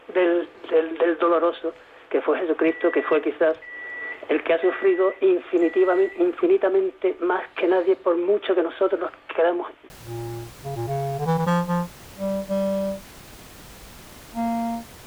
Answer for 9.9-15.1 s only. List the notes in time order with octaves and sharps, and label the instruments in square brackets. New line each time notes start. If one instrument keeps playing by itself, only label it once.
[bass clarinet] A#2
C#3
A#2
C#3
D3
E3
E3
F3
F3
G3
G3
A#3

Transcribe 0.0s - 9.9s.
del, del, del doloroso que fue Jesucristo, que fue quizás el que ha sufrido infinitivamente, infinitamente más que nadie, por mucho que nosotros nos queramos